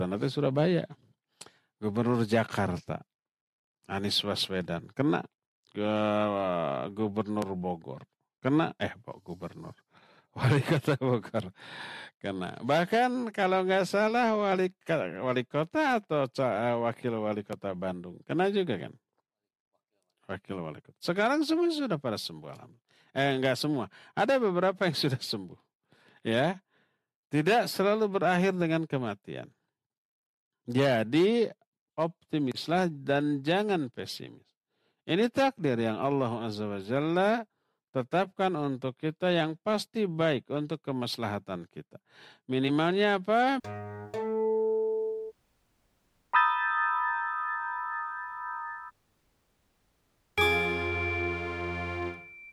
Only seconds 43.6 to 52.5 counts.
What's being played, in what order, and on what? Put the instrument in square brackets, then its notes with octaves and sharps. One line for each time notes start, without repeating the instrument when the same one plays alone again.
[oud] G#2
A3
[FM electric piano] A#5 B5 D#6 E6 G6 A6
[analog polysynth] F2 F4 [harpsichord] G#4 D6 [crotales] D7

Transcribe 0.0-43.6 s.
nanti Surabaya. Gubernur Jakarta. Anies Baswedan kena ke gubernur Bogor kena eh pak gubernur wali kota Bogor kena bahkan kalau nggak salah wali wali kota atau wakil wali kota Bandung kena juga kan fakil walikut. Sekarang semua sudah pada sembuh alhamdulillah. Eh enggak semua. Ada beberapa yang sudah sembuh. Ya. Tidak selalu berakhir dengan kematian. Jadi optimislah dan jangan pesimis. Ini takdir yang Allah Azza wa Jalla tetapkan untuk kita yang pasti baik untuk kemaslahatan kita. Minimalnya apa?